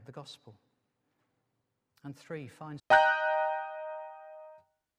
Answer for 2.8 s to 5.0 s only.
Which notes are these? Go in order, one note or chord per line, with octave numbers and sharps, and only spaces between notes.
D#5 G5 A#5 F#6 G6 A#6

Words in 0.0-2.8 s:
the gospel. And three, find